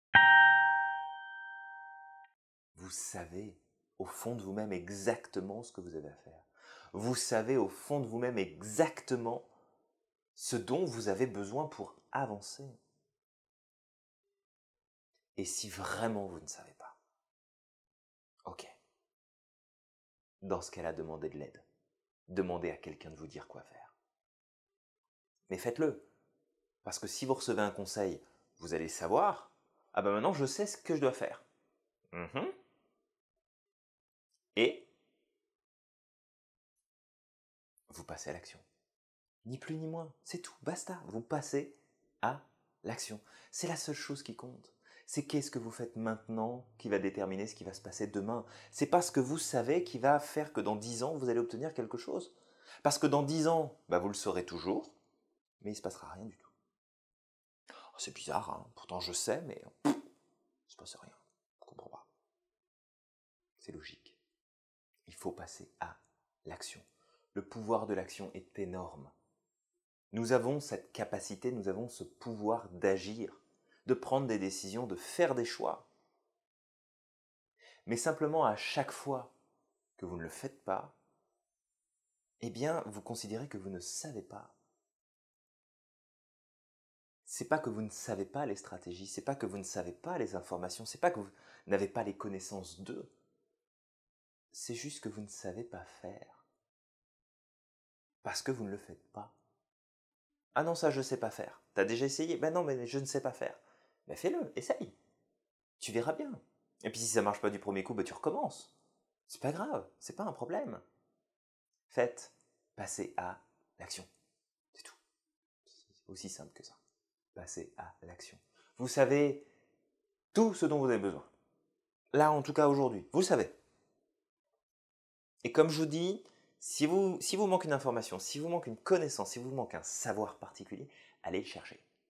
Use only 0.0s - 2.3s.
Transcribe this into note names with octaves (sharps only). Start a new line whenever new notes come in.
G5 A#5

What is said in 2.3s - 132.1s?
Vous savez au fond de vous-même exactement ce que vous avez à faire. Vous savez au fond de vous-même exactement ce dont vous avez besoin pour avancer. Et si vraiment vous ne savez pas, ok. Dans ce cas-là, demandez de l'aide. Demandez à quelqu'un de vous dire quoi faire. Mais faites-le. Parce que si vous recevez un conseil, vous allez savoir, ah ben maintenant je sais ce que je dois faire. Mhm. Et vous passez à l'action. Ni plus ni moins, c'est tout, basta, vous passez à l'action. C'est la seule chose qui compte c'est qu'est-ce que vous faites maintenant qui va déterminer ce qui va se passer demain. C'est pas ce que vous savez qui va faire que dans dix ans, vous allez obtenir quelque chose. Parce que dans dix ans, bah, vous le saurez toujours. mais il se passera rien du tout. Oh, c'est bizarre, hein pourtant je sais, mais il se passe rien. Je comprends pas. C'est logique. Il faut passer à l'action. Le pouvoir de l'action est énorme. Nous avons cette capacité, nous avons ce pouvoir d'agir, de prendre des décisions, de faire des choix. Mais simplement à chaque fois que vous ne le faites pas, eh bien, vous considérez que vous ne savez pas. C'est pas que vous ne savez pas les stratégies, c'est pas que vous ne savez pas les informations, c'est pas que vous n'avez pas les connaissances d'eux. C'est juste que vous ne savez pas faire. Parce que vous ne le faites pas. Ah non, ça je sais pas faire. T'as déjà essayé? Ben non, mais je ne sais pas faire. Fais-le, essaye. Tu verras bien. Et puis si ça marche pas du premier coup, ben tu recommences. C'est pas grave, c'est pas un problème. Faites, passez à l'action. C'est tout. C'est aussi simple que ça. Passez à l'action. Vous savez tout ce dont vous avez besoin. Là, en tout cas aujourd'hui, vous savez. Et comme je vous dis, si vous, si vous manque une information, si vous manque une connaissance, si vous manque un savoir particulier, allez le chercher.